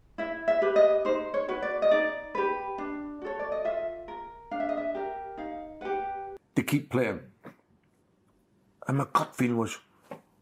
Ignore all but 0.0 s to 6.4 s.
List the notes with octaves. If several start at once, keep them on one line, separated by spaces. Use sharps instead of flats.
E4 E5
E5
G4 B4
D#5
D#4 C5
C#5
F#4 B4
D5
D#5
D#4 D5
G4 B4
D4
F#4 A4 C#5
D5
D#5
F4 E5
A#4
D4 F5
E5
D#5
E5
G4 A#4
D#4 F5
G4 B4 F#5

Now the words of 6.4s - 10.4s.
to keep playing. And my gut feeling was,